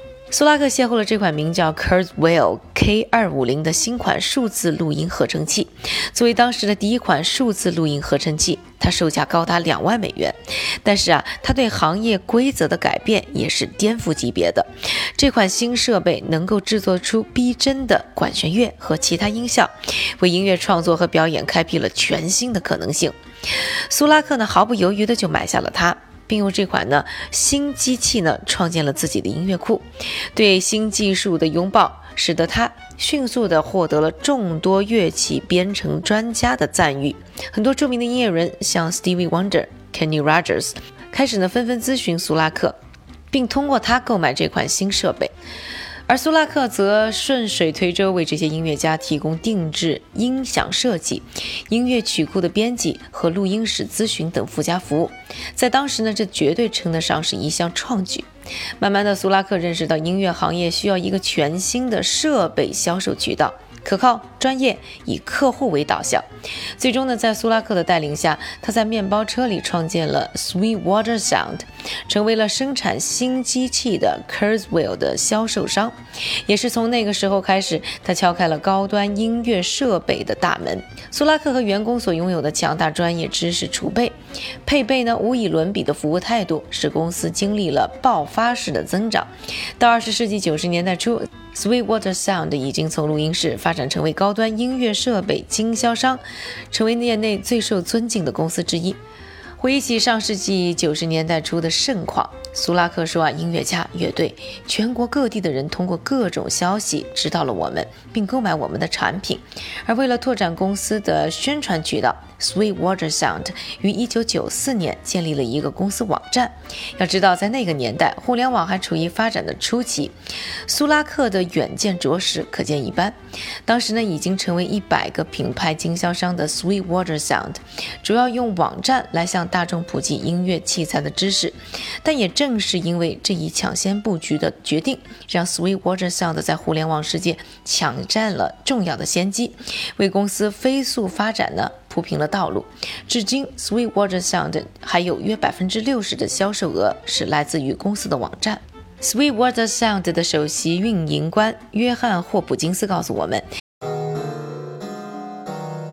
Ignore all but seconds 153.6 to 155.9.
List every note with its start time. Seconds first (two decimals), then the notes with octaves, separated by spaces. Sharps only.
153.82 B2 D#3 G#4 D#5 F#5
154.15 D3 F3 A#3 D#4 A#4 D#5
154.48 F#4 B4 F5
154.81 F3 G#3 D4 G#4 D#5 F#5
155.14 D4 G#4 D#5 F#5
155.46 D#3 F#3 F4 B4 D5 F5